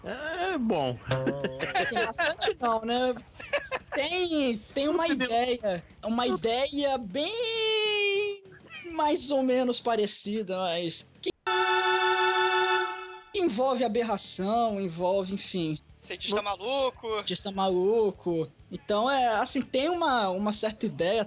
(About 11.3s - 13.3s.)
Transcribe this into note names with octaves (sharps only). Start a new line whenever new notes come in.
F#4 A5 E6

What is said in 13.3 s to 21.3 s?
envolve aberração, envolve, enfim. Cientista maluco. Artista maluco. Então é assim, tem uma, uma certa ideia,